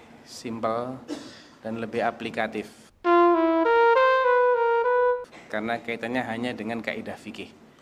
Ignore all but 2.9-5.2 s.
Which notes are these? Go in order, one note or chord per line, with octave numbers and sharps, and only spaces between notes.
F4
E4
A#4
C5
B4
A#4
B4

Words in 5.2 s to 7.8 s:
karena kaitannya hanya dengan kaidah fikih